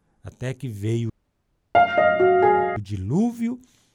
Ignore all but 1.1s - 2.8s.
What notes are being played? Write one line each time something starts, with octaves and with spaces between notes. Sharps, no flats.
F5
D#5
F#4
G#4